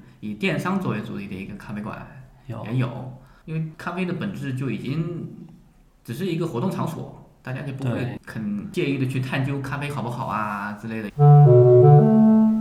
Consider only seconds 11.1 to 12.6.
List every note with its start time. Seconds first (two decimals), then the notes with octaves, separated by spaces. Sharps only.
11.19 D3
11.46 B2
11.64 B2
11.82 D3
12.00 A3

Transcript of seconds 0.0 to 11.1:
以电商作为主力的一个咖啡馆，有也有，因为咖啡的本质就已经只是一个活动场所，大家就不会很介意的去探究咖啡好不好啊之类的。